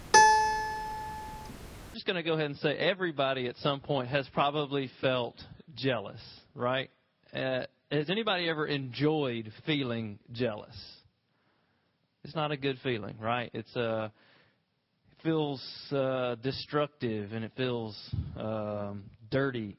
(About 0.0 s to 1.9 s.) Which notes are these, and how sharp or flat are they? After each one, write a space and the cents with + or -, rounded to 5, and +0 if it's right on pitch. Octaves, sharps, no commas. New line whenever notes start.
A4 -30